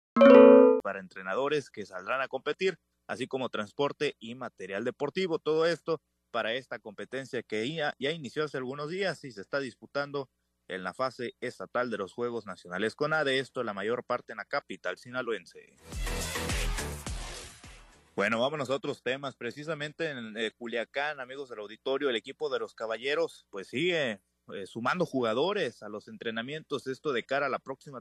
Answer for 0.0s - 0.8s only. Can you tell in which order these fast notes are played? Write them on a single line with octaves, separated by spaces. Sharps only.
A#3 C#5 C4 B4 A4